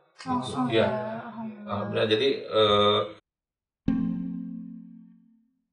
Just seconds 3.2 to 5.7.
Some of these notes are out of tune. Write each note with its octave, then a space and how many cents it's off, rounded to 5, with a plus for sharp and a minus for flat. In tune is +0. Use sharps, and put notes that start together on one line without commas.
F3 +35 A3 +45 C4 +0